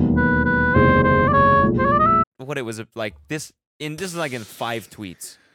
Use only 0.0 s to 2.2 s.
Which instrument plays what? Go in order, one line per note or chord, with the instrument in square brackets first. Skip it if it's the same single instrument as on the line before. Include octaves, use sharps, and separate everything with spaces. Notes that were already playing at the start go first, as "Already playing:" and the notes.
Already playing: [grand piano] E1 D#2 D#3 F#3 B3
[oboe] B4
B4
[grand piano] F#1 E2 C3 D#3 G#3 [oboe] C5
[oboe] C5
D5
C#5
[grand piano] B1 A#2 F3 G#3
[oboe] C5
C#5
D5
D#5
E5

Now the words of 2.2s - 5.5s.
what it was like this in this is like in five tweets.